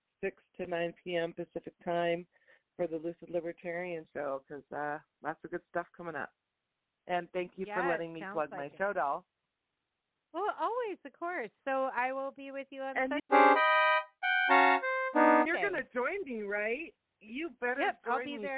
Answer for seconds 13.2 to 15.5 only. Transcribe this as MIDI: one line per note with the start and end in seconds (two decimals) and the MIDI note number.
13.32 13.53 61
13.32 13.53 62
13.32 13.53 67
13.32 13.53 68
13.32 13.53 72
13.56 13.97 75
13.56 13.97 79
13.56 13.97 83
14.23 14.48 78
14.23 14.48 79
14.23 14.48 91
14.50 14.75 61
14.50 14.75 66
14.50 14.75 73
14.50 14.75 77
14.50 14.75 81
14.50 14.75 82
14.82 15.08 72
15.15 15.41 59
15.15 15.41 62
15.15 15.41 63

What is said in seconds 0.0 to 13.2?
6 to 9 p.m. Pacific time for the Lucid Libertarian show because uh, lots of good stuff coming up. And thank you for letting me plug like my it. show, Dal. Well, always, of course. So I will be with you on And Sunday.